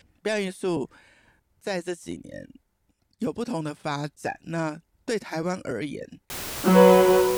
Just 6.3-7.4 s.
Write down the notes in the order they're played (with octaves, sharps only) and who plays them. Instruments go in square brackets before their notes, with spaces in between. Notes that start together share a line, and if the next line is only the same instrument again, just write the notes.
[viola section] F#3 B4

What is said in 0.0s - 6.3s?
表演艺术在这几年有不同的发展。那对台湾而言，